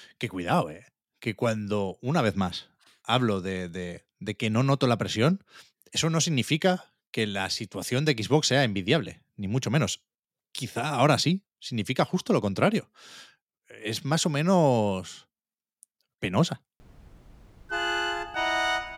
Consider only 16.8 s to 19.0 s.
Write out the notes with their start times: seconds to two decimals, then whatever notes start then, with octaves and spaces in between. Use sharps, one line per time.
17.71 F4 G#4 A5 F#6
18.36 E4 D#5 F#5 A#5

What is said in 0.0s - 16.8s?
Que cuidado, ¿eh? Que cuando, una vez más, hablo de, de- de que no noto la presión, eso no significa que la situación de Xbox sea envidiable, ni mucho menos. Quizá ahora sí, significa justo lo contrario. Es más o menos penosa